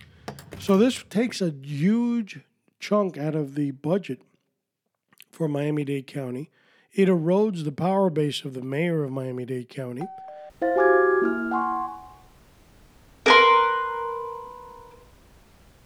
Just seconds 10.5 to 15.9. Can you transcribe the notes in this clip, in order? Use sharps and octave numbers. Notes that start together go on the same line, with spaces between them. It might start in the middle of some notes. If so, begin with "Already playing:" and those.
E4 C5 F5 A6
F#4 G4 G#5 D6 F6 G#6
A#3 E4 F6
F#5 G#5 C6 C#6
A#4 B4 C6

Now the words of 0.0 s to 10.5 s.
So this takes a huge chunk out of the budget for Miami Dade County. It erodes the power base of the mayor of Miami Dade County.